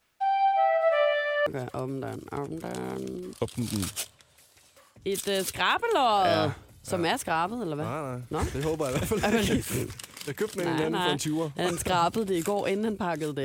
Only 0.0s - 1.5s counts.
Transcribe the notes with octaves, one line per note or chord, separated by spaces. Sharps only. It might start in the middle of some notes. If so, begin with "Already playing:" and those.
G5
E5
E5
D5